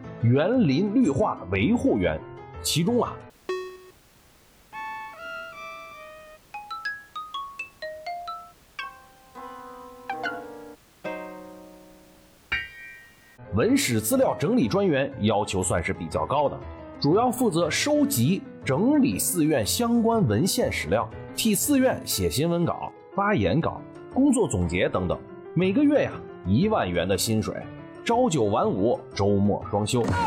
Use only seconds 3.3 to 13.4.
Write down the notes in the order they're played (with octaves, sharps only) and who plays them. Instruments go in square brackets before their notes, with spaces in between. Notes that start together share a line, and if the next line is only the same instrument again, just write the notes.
[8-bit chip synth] F#4
[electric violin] A5 C#6
E5 F6
E5 D6
D#5
[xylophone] G#5
E6
G#6
D#6
C#6
E7
D#5
F5
E6
[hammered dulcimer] C5 G5 [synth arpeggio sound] C#6 G6 E7
[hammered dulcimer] B3 C4 B5
[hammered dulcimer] B2 D#3 [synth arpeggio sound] G5
[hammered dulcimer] D3 A#3 C#4 [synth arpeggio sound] F5 F6 F#6
[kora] F#3 D#4 C5
[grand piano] G6 A#6 B6 C#7 D7 F7